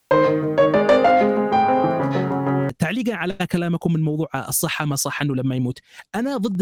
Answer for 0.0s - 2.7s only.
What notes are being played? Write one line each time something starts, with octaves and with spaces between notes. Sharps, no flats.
D#3 C5
D#3
D#3
D#3 C#5
G#3 D5
C4 D5
C4 F5
G#3
G#3
A2 G5
C4
E3
C#3
F#3
C#3
C#3